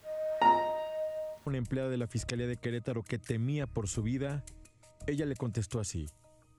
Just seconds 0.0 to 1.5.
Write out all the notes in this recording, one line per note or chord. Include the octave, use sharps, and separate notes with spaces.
D#5
A#5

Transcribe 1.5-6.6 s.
a una empleada de la Fiscalía de Querétaro que temía por su vida, ella le contestó así,